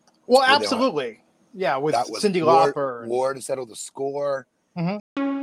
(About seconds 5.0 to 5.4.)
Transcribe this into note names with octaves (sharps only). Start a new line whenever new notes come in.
C#4